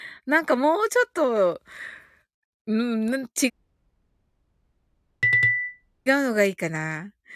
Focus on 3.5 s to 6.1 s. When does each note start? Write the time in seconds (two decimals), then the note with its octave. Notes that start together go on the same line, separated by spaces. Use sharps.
5.23 B6
5.33 B6
5.43 B6